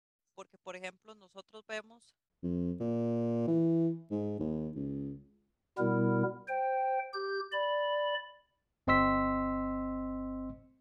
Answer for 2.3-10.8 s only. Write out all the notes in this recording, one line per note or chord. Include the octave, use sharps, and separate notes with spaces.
F2
A#2
E3
G#2
D#2
C#2
B2 G3 B3 E4 A#4
C5 G5
G4 G6
D5 B5
G1 C4 D#5 C6 E6 B6